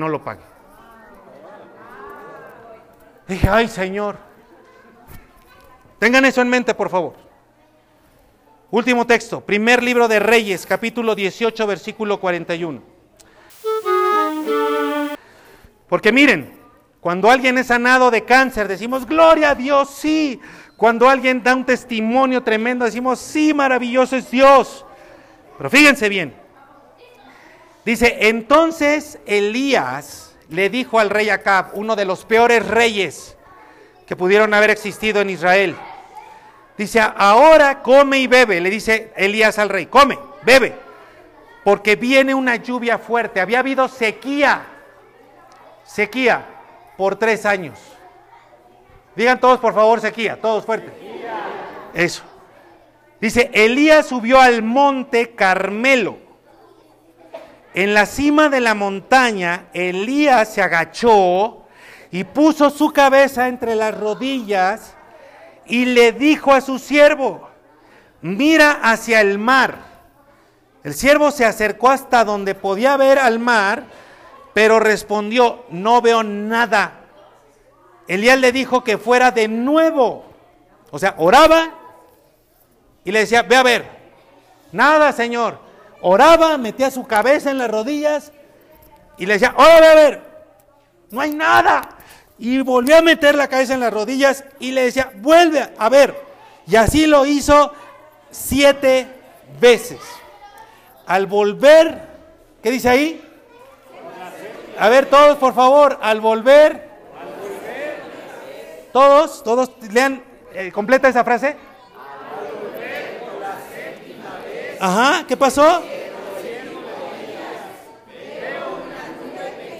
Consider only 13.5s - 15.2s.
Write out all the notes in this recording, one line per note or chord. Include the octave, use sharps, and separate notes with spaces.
A4
F#4 G#4
D#4
D4 A4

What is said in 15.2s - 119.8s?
Porque miren, cuando alguien es sanado de cáncer, decimos, gloria a Dios, sí. Cuando alguien da un testimonio tremendo, decimos, sí, maravilloso es Dios. Pero fíjense bien. Dice, entonces Elías le dijo al rey Acab, uno de los peores reyes que pudieron haber existido en Israel. Dice, ahora come y bebe, le dice Elías al rey, come, bebe, porque viene una lluvia fuerte. Había habido sequía, sequía por tres años. Digan todos, por favor, sequía, todos fuerte. Eso. Dice, Elías subió al monte Carmelo. En la cima de la montaña, Elías se agachó y puso su cabeza entre las rodillas y le dijo a su siervo, mira hacia el mar. El siervo se acercó hasta donde podía ver al mar pero respondió, no veo nada. Elías le dijo que fuera de nuevo. O sea, oraba y le decía, ve a ver. Nada, Señor. Oraba, metía su cabeza en las rodillas y le decía, ahora ve a ver. No hay nada. Y volvió a meter la cabeza en las rodillas y le decía, vuelve a ver. Y así lo hizo siete veces. Al volver, ¿qué dice ahí? A ver, todos, por favor, al volver. Todos, todos lean, eh, completa esa frase. Ajá, ¿qué pasó?